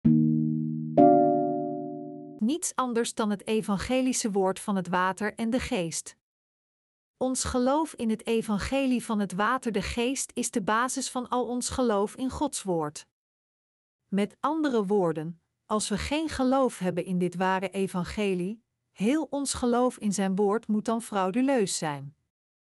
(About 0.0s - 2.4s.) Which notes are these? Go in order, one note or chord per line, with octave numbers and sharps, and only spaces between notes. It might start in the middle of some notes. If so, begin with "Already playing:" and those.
D#3 A#3 D#4
B3 D4 F#4 D5 F5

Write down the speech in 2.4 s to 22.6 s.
niets anders dan het evangelische woord van het water en de geest. Ons geloof in het evangelie van het water de geest is de basis van al ons geloof in Gods woord. Met andere woorden, als we geen geloof hebben in dit ware evangelie, heel ons geloof in zijn woord moet dan frauduleus zijn.